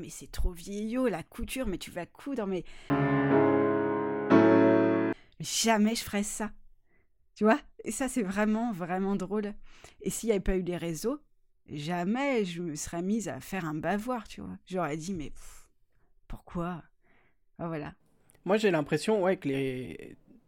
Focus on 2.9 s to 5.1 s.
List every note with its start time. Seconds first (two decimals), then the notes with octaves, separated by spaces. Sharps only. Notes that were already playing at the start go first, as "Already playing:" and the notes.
Already playing: D2 C#3 G#3 D4
3.30 G#2 G#3 C#4 E4
4.30 A2 F#3 A3 C#4 E4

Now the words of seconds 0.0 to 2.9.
Mais c'est trop vieillot, la couture, mais tu vas coudre, mais,